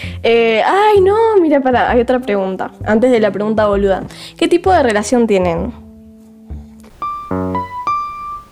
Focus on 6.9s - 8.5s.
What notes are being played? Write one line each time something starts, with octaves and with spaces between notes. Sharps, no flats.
D6
F#2
B5
D6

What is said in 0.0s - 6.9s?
Eh, ay, no, mira, para, hay otra pregunta. Antes de la pregunta boluda. ¿Qué tipo de relación tienen?